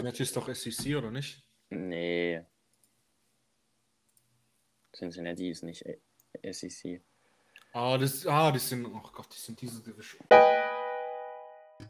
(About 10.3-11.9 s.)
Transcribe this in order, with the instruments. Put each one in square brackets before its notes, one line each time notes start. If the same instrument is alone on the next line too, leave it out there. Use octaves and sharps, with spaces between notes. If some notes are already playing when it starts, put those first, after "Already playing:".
[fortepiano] B4 D#5 G5 G#5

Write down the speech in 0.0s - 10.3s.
Cincinnati ist doch SEC, oder nicht? Nee. Cincinnati ist nicht A- SEC. Ah, das, ah, die sind, oh Gott, die sind diese Division.